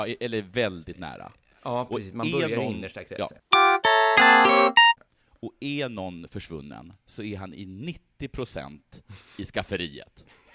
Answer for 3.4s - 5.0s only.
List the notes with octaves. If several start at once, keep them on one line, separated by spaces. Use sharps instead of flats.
F4 G4 F#5 D6
A4 C#5 E5 A#5
A#3 C4 G#4 F#5 A5 E6
G4 C#5
A#5